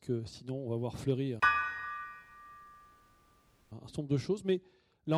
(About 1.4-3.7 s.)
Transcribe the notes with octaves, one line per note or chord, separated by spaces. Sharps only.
D6 F#6 G#6 A#6 D#7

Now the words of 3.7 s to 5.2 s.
un certain nombre de choses, mais là